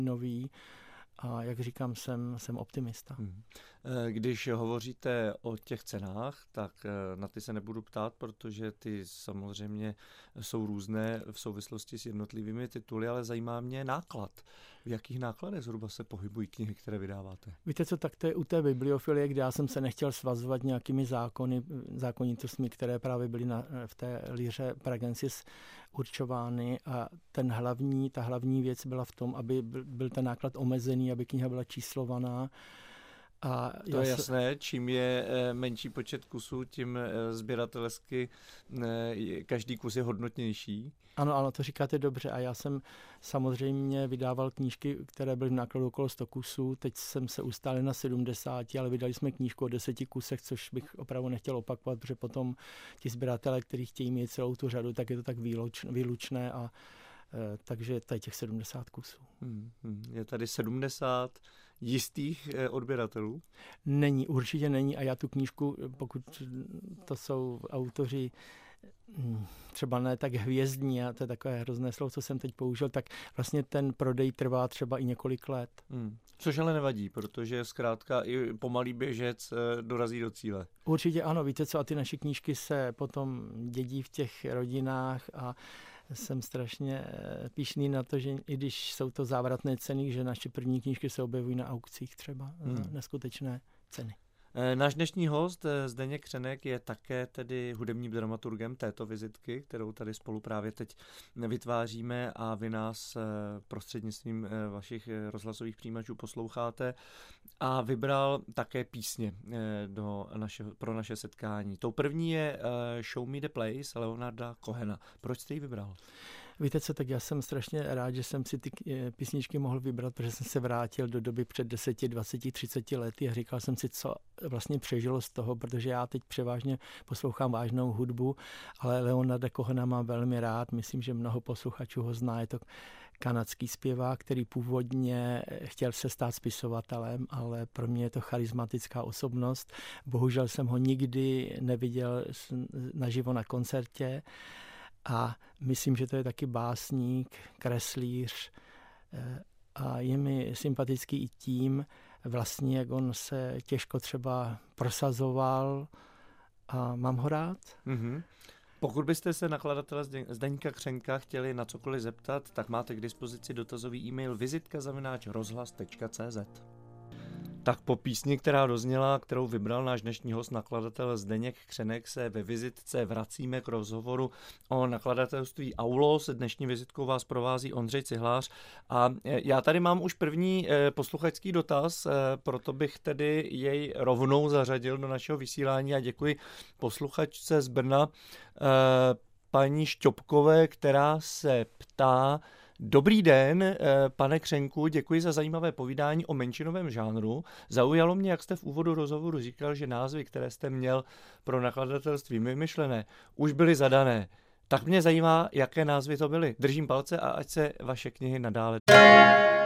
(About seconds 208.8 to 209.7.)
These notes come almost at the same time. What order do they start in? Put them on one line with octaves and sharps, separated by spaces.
G#3 F4 C#4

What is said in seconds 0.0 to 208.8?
noví a jak říkám, jsem, jsem optimista. Hmm. Eh, když hovoříte o těch cenách, tak eh, na ty se nebudu ptát, protože ty samozřejmě jsou různé v souvislosti s jednotlivými tituly, ale zajímá mě náklad. V jakých nákladech zhruba se pohybují knihy, které vydáváte? Víte co, tak to je u té bibliofilie, kde já jsem se nechtěl svazovat nějakými zákony, zákonitostmi, které právě byly na, v té líře Pragensis určovány a ten hlavní, ta hlavní věc byla v tom, aby byl ten náklad omezený, aby kniha byla číslovaná. A to je jasné, čím je eh, menší počet kusů, tím eh, sběratelsky eh, každý kus je hodnotnější. Ano, ano, to říkáte dobře a já jsem samozřejmě vydával knížky, které byly v nákladu okolo 100 kusů, teď jsem se ustálil na 70, ale vydali jsme knížku o 10 kusech, což bych opravdu nechtěl opakovat, protože potom ti sběratelé, kteří chtějí mít celou tu řadu, tak je to tak výlučné a takže tady těch 70 kusů. Hmm, hmm. Je tady 70 jistých eh, odběratelů? Není, určitě není a já tu knížku, pokud to jsou autoři třeba ne tak hvězdní, a to je takové hrozné slovo, co jsem teď použil, tak vlastně ten prodej trvá třeba i několik let. Hmm. Což ale nevadí, protože zkrátka i pomalý běžec eh, dorazí do cíle. Určitě ano, víte co, a ty naše knížky se potom dědí v těch rodinách a jsem strašně eh, pišný na to, že i když jsou to závratné ceny, že naše první knížky se objevují na aukcích třeba hmm. neskutečné ceny. Eh, náš dnešní host eh, Zdeněk Křenek je také tedy hudebním dramaturgem této vizitky, kterou tady spolu právě teď vytváříme a vy nás eh, prostřednictvím vašich rozhlasových přijímačů posloucháte a vybral také písně do naše, pro naše setkání. Tou první je Show Me the Place Leonarda Kohena. Proč jste ji vybral? Víte co, tak já jsem strašně rád, že jsem si ty eh, písničky mohl vybrat, protože jsem se vrátil do doby před 10, 20, 30 lety a říkal jsem si, co vlastně přežilo z toho, protože já teď převážně poslouchám vážnou hudbu, ale Leonarda Kohena mám velmi rád, myslím, že mnoho posluchačů ho zná, je to kanadský zpěvák, který původně chtěl se stát spisovatelem, ale pro mě je to charismatická osobnost. Bohužel jsem ho nikdy neviděl naživo na koncertě a myslím, že to je taky básník, kreslíř eh, a je mi sympatický i tím, vlastně, jak on se těžko třeba prosazoval a mám ho rád. Mm-hmm. Pokud byste se nakladatele Zdeňka Křenka chtěli na cokoliv zeptat, tak máte k dispozici dotazový e-mail vizitka. Tak po písni, která dozněla, kterou vybral náš dnešní host, nakladatel Zdeněk Křenek, se ve vizitce vracíme k rozhovoru o nakladatelství Aulos. Dnešní vizitkou vás provází Ondřej Cihlář. A e, já tady mám už první e, posluchačský dotaz, e, proto bych tedy jej rovnou zařadil do našeho vysílání a děkuji posluchačce z Brna, paní Šťopkové, která se ptá, Dobrý den, eh, pane Křenku, děkuji za zajímavé povídání o menšinovém žánru. Zaujalo mě, jak jste v úvodu rozhovoru říkal, že názvy, které jste měl pro nakladatelství vymyšlené, už byly zadané. Tak mě zajímá, jaké názvy to byly. Držím palce a ať se vaše knihy nadále